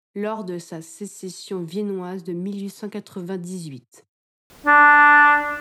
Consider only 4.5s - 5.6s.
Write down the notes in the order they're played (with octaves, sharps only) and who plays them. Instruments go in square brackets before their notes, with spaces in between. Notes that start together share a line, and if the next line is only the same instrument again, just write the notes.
[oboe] D4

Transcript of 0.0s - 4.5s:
lors de sa sécession viennoise de 1898.